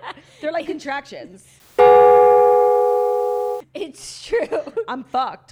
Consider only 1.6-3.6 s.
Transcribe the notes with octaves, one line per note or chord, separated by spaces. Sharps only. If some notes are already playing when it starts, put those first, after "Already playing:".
G#4 B4 F#5 G#5 D6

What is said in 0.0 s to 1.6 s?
they're like contractions.